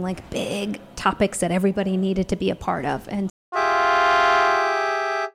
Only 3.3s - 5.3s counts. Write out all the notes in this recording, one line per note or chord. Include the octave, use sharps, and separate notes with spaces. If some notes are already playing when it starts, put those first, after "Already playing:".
F4 G4 G#4 E5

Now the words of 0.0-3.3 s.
like big topics that everybody needed to be a part of. And